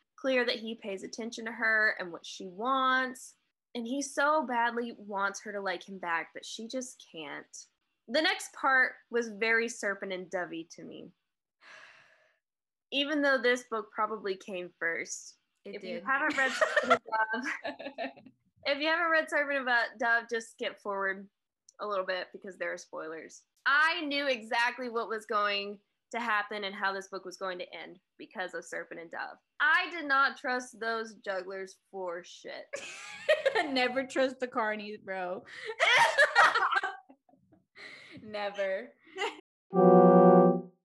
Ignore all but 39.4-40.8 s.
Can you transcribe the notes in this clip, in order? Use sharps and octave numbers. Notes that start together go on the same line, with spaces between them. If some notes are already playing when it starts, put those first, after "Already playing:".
F3 F#3 B3 F#4 G4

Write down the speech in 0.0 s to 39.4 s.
clear that he pays attention to her and what she wants. And he so badly wants her to like him back, but she just can't. The next part was very serpent and dovey to me. Even though this book probably came first. It if did. you haven't read Serpent and Dove, if you haven't read Serpent and uh, Dove, just skip forward a little bit because there are spoilers. I knew exactly what was going to happen and how this book was going to end because of Serpent and Dove. I did not trust those jugglers for shit. Never trust the carnies, bro. Never.